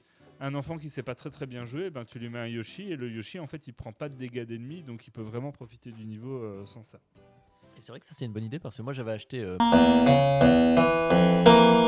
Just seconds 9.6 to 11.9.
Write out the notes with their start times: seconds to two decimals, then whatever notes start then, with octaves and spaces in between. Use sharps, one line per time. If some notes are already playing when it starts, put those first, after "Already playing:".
Already playing: A#3 A#4
9.72 E2
10.06 C#3
10.41 E2
10.77 E3
11.11 F2
11.46 E3 A#3 A#4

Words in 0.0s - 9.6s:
Un enfant qui sait pas très très bien jouer, ben tu lui mets un Yoshi et le Yoshi en fait il prend pas de dégâts d'ennemis donc il peut vraiment profiter du niveau euh, sans ça. Et c'est vrai que ça, c'est une bonne idée parce que moi, j'avais acheté euh,